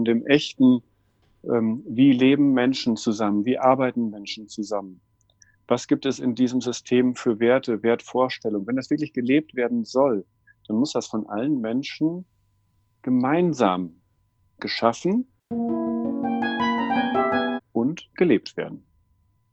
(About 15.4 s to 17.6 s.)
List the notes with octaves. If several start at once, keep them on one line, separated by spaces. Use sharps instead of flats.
A#3
E4
A#3
C#4
A#3 G5
E4 G#5
A#3 B5
C#4 A#5
G5
B3 G#5
G4 E5
B3 G#5